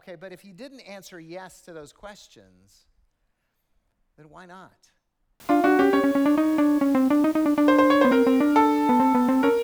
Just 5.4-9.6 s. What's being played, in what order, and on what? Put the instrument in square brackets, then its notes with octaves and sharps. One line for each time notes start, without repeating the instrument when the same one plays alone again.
[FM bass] D4 [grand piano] F4
[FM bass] D4 [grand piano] F#4
[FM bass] C#4 [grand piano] G4
[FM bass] C#4 [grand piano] C#5
[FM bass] C#4
C#4
D4
D#4
D4
C#4
C4
D4
D#4
D#4
D4
D4
[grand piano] C5
C5
C#5
[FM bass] B3 [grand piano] C5
[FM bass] C4 [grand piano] A#4
[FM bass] C4
D4
[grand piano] A4
[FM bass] B3
C4
B3
C4
[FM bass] C#4 [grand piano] A#4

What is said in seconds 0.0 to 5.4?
Okay, but if you didn't answer yes to those questions, then why not?